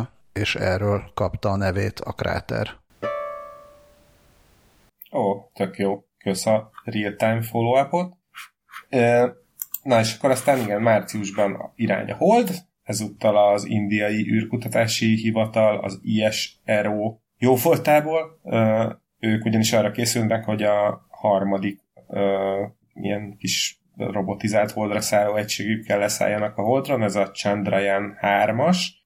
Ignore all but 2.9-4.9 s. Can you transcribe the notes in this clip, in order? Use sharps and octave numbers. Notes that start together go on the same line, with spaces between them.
C#5 D5 E5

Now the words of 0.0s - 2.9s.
és erről kapta a nevét a kráter.